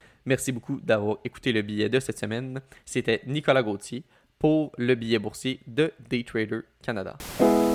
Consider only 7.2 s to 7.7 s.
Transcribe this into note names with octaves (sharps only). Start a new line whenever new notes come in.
G#3 B3 E4 G#4